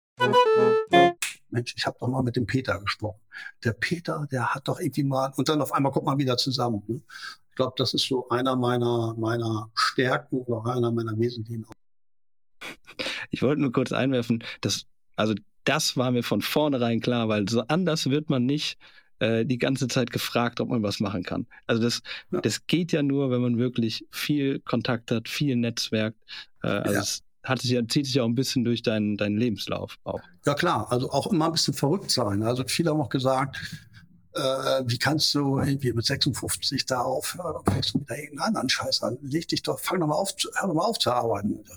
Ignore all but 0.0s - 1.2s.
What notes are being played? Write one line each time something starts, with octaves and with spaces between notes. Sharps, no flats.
B2 G#3 B4
B4
A4
B2 G#3
F#2 C#3 F3 F4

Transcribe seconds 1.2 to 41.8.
Mensch, ich habe doch mal mit dem Peter gesprochen. Der Peter, der hat doch irgendwie mal, und dann auf einmal kommt man wieder zusammen. Ne? Ich glaube, das ist so einer meiner, meiner Stärken oder einer meiner wesentlichen. Ich wollte nur kurz einwerfen, dass, also das war mir von vornherein klar, weil so anders wird man nicht äh, die ganze Zeit gefragt, ob man was machen kann. Also das, ja. das geht ja nur, wenn man wirklich viel Kontakt hat, viel Netzwerk. Äh, also ja. es, hat sich ja, zieht sich ja auch ein bisschen durch deinen, deinen Lebenslauf auch. Ja klar, also auch immer ein bisschen verrückt sein. Also viele haben auch gesagt, äh, wie kannst du irgendwie mit 56 da aufhören und fängst du mit irgendeinen anderen Scheiß an? Leg dich doch, fang doch mal auf, hör doch mal auf zu arbeiten.